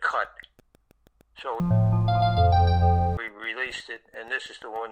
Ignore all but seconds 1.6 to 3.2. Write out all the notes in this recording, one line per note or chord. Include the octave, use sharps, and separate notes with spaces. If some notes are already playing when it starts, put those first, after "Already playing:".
Already playing: F3
A2
F3
F5
F3
F5
F2 F5
G5
F2
G5
F2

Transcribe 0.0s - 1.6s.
cut. So